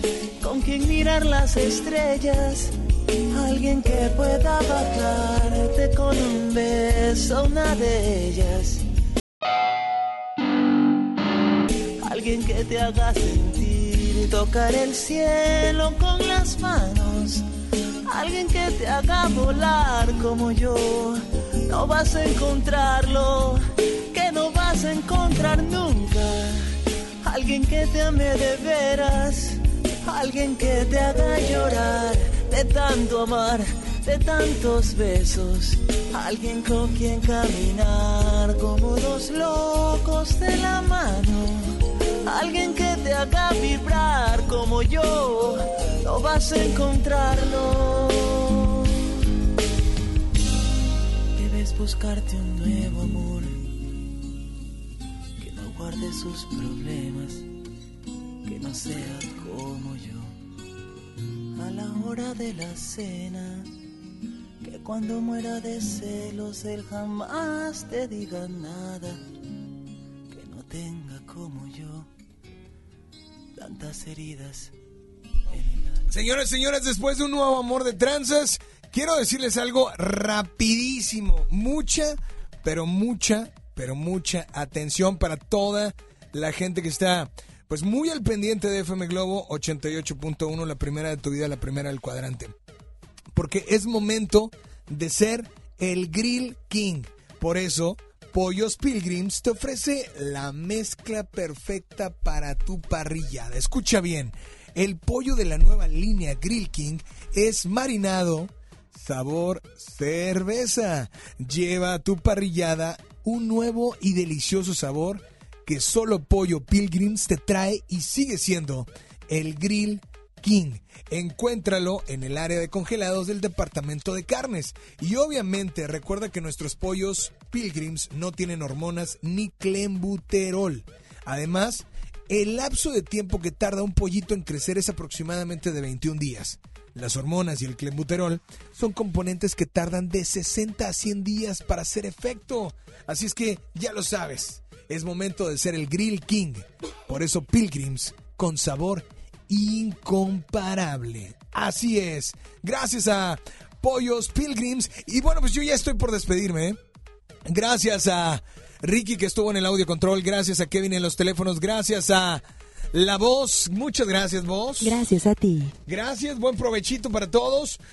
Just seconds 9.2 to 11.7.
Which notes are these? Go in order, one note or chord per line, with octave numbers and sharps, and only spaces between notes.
D#5 F#5
B3 D4
F#3 G#3 D4 D#4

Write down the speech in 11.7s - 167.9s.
Alguien que te haga sentir tocar el cielo con las manos. Alguien que te haga volar como yo. No vas a encontrarlo, que no vas a encontrar nunca. Alguien que te ame de veras. Alguien que te haga llorar de tanto amar, de tantos besos. Alguien con quien caminar como dos locos de la mano. Alguien que te haga vibrar como yo. No vas a encontrarlo. Debes buscarte un nuevo amor que no guarde sus problemas, que no sea como yo. A la hora de la cena, que cuando muera de celos él jamás te diga nada, que no tenga como yo tantas heridas. Señores, después de un nuevo amor de tranzas, quiero decirles algo rapidísimo. Mucha, pero mucha, pero mucha atención para toda la gente que está pues muy al pendiente de FM Globo 88.1, la primera de tu vida, la primera del cuadrante. Porque es momento de ser el Grill King. Por eso, Pollos Pilgrims te ofrece la mezcla perfecta para tu parrillada. Escucha bien, el pollo de la nueva línea Grill King es marinado, sabor cerveza. Lleva a tu parrillada un nuevo y delicioso sabor que solo Pollo Pilgrims te trae y sigue siendo el Grill King. Encuéntralo en el área de congelados del departamento de carnes. Y obviamente recuerda que nuestros pollos Pilgrims no tienen hormonas ni clenbuterol. Además, el lapso de tiempo que tarda un pollito en crecer es aproximadamente de 21 días. Las hormonas y el clenbuterol son componentes que tardan de 60 a 100 días para hacer efecto. Así es que ya lo sabes, es momento de ser el Grill King. Por eso Pilgrims con sabor incomparable. Así es. Gracias a Pollos Pilgrims. Y bueno, pues yo ya estoy por despedirme. ¿eh? Gracias a Ricky que estuvo en el audio control. Gracias a Kevin en los teléfonos. Gracias a la voz. Muchas gracias, voz. Gracias a ti. Gracias, buen provechito para todos.